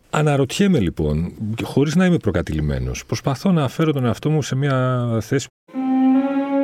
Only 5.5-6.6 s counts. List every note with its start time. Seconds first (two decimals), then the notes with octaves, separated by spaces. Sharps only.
5.72 C4
6.15 C#4